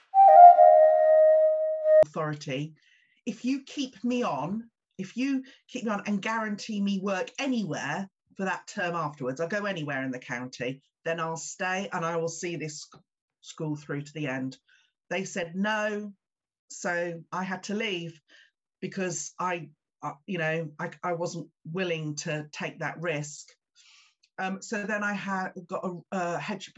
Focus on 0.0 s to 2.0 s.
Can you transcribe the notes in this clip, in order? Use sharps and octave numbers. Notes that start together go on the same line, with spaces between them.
G5
D#5
F5
D#5
D#5